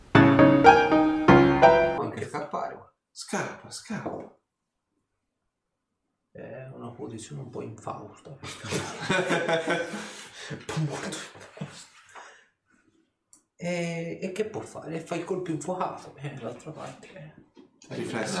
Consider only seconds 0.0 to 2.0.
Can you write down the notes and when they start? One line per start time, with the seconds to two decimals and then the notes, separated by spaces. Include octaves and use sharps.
0.15 A2 C#3 C#5 A5 F#6
0.39 C#3 D#4 C#5
0.64 A#4 G5 G#5
0.92 D#4
1.28 C#2 C#4 F4
1.62 B4 E5 G5 A#5